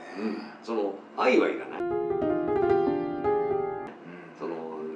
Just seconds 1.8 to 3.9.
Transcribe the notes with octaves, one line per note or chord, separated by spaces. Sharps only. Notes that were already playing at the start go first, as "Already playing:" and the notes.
Already playing: F4
G#4
G4
D#4
F4
G#4
G4
F4
G4
D4
G#4
G4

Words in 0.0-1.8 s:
うん。ねその愛はいらない。